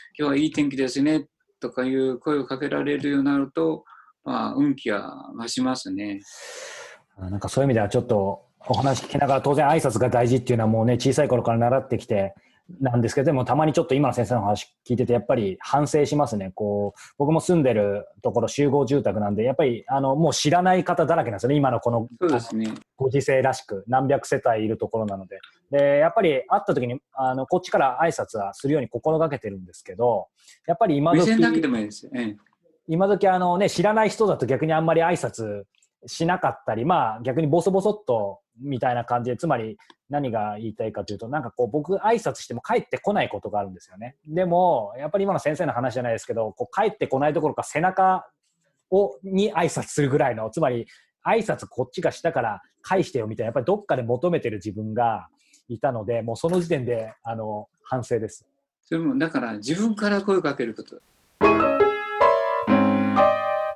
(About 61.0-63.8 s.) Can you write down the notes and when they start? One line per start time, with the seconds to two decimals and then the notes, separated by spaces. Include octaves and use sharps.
61.41 F1 E4 G#4 C#6 D#7
61.60 C#4 D#5 E6
61.80 G#4
62.20 A#4 C#5 D5 E5 B5 C6
62.67 G#2 C4 C#4
63.16 D5 D#5 G5 C6 D6